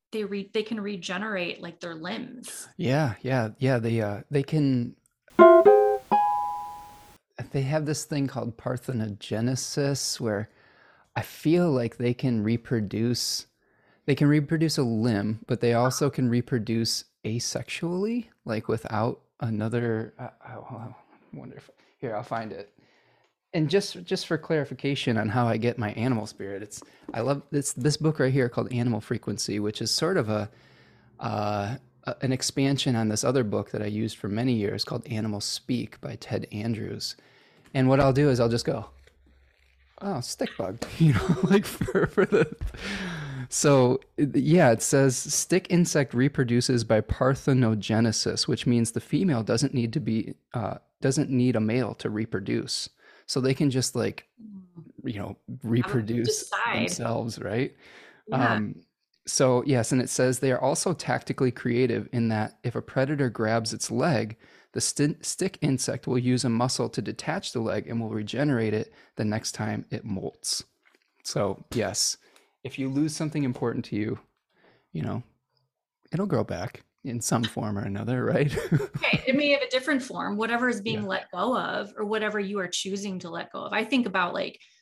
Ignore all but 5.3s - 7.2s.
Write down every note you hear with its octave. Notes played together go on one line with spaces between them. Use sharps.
F4 F#4 E5
G#4 C5 G5
G#5 B5